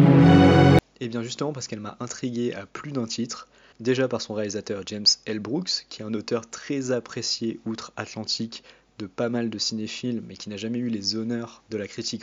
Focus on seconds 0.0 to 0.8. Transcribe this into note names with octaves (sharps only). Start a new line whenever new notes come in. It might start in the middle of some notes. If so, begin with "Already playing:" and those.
Already playing: F#2 C#3 E3
F#5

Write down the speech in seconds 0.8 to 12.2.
Eh bien justement parce qu'elle m'a intrigué à plus d'un titre, déjà par son réalisateur James L. Brooks, qui est un auteur très apprécié outre-Atlantique de pas mal de cinéphiles, mais qui n'a jamais eu les honneurs de la critique